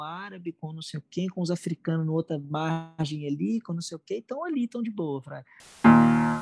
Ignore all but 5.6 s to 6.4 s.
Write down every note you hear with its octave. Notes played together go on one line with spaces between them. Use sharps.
D#2 A#2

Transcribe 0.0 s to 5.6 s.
árabe, com não sei o quê, com os africanos na outra margem ali, com não sei o quê, estão ali, estão de boa.